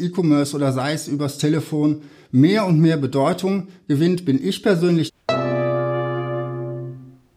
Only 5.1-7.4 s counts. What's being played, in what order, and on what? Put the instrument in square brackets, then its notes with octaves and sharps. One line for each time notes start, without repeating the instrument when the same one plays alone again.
[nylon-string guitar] C3 B3 [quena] F4 [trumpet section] G#4 D5 [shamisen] E5